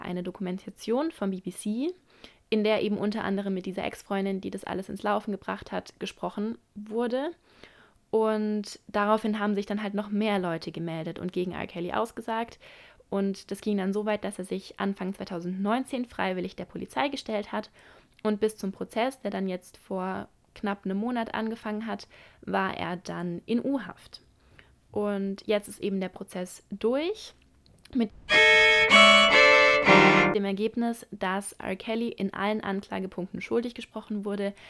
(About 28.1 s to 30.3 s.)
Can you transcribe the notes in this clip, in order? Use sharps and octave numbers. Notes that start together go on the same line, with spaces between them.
A4 D#5 G#6
G#3 C#5 D5 E5 C#6 F#6
D4 A4 C5 D5 E5
G#2 D#3 F#3 G3 D4 F4